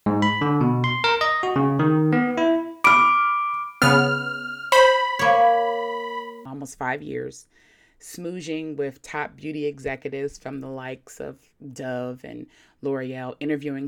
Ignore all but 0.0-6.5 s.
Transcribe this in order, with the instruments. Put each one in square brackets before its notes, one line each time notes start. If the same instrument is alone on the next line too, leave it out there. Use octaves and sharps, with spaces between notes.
[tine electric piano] G#2
B5
D3
B2
C6
A#4
D#5
F#4
C#3
D#3
B3
E4
[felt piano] B5 F6 [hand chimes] D6 D7
[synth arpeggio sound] C#3 B3 [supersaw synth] F6
[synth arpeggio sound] C5 [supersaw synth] B5
[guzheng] A#3 C#5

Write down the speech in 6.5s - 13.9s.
almost five years smooching with top beauty executives from the likes of Dove and L'Oreal, interviewing